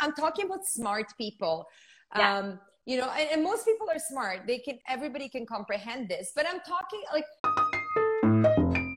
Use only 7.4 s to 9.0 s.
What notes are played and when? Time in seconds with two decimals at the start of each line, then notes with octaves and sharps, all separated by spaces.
7.44 D#6
7.57 D#6
7.73 C7
7.96 A4
8.23 A2
8.44 D#5
8.57 F1
8.75 D7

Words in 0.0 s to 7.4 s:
i'm talking about smart people yeah. um, you know and, and most people are smart. They can everybody can comprehend this. But i'm talking like